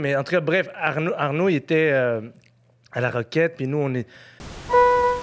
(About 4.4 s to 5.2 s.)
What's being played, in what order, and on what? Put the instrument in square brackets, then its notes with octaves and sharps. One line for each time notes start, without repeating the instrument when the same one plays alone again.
[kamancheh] B4